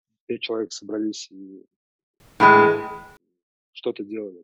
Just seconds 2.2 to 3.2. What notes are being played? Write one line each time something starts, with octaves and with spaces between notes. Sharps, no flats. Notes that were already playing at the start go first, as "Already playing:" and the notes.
A2 E3 G#3